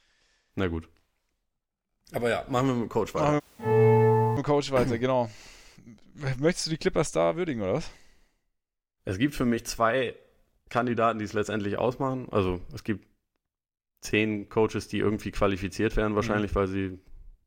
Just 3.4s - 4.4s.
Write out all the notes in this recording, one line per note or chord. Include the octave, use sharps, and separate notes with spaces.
A#2 A4